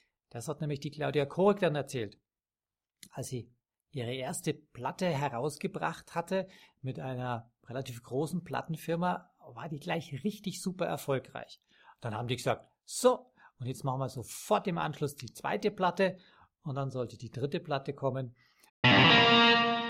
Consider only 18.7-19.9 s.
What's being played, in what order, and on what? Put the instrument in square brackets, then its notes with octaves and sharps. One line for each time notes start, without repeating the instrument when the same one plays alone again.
[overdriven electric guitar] B2
G2
C3
E3
A#3